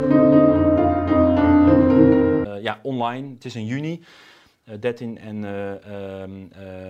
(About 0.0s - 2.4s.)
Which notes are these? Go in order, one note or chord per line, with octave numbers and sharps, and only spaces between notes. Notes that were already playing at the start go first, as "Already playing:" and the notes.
Already playing: D3 C4
D#4
D3
D#4
F2
D#4
F2 F4
F2 D#4
F2 D4
D#3 C4
A#4
D#3
A#4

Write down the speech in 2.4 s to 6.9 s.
ja, online. Het is in juni. 13 en uh,